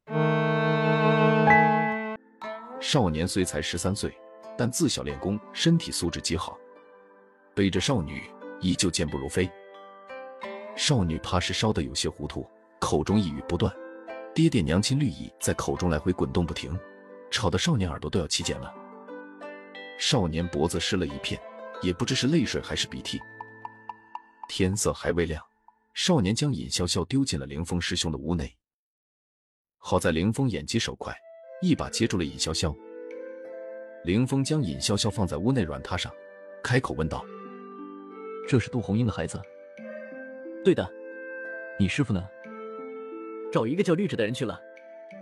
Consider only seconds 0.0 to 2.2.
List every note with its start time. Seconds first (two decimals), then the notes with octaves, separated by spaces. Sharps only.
0.10 D#3 A3
1.47 G#5 B6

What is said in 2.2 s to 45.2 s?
少年虽才十三岁。但自小练功，身体素质极好，背着少女依旧健步如飞。少女怕是烧得有些糊涂，口中一语不断，爹爹娘亲绿意在口中来回滚动不停，吵得少年耳朵都要起茧了。少年脖子湿了一片，也不知是泪水还是鼻涕。天色还未亮，少年将尹潇潇丢进了凌风师兄的屋内。好在凌风眼疾手快，一把接住了尹潇潇。凌风将尹潇潇放在屋内软榻上，开口问道：“这是杜红英的孩子。对的。你师傅呢？找一个叫绿植的人去了。